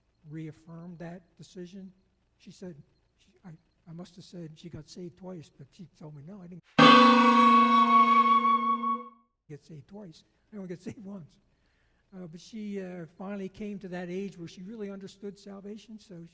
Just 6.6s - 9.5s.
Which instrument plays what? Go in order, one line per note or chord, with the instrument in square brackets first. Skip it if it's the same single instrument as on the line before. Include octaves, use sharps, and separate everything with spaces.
[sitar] A#3 B4 [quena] C#6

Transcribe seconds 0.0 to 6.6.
reaffirmed that decision. She said, I must have said she got saved twice, but she told me, no, I didn't